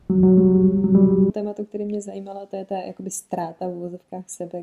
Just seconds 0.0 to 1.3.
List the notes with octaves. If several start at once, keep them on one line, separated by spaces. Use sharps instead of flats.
F#3
F#3
G3
F#3
G3